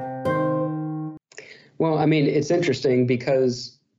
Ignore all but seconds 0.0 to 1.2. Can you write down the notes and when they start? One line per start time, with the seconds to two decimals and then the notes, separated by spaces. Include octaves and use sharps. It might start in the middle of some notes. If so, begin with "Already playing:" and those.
Already playing: C3
0.25 D#3 C5